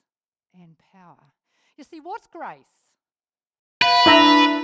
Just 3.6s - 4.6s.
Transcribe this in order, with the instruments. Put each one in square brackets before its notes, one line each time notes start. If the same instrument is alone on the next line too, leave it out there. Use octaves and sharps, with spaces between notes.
[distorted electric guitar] B4 [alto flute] F5
[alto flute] D4 [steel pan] E4 E5 A#5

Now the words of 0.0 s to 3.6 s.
and power. You see, what's grace?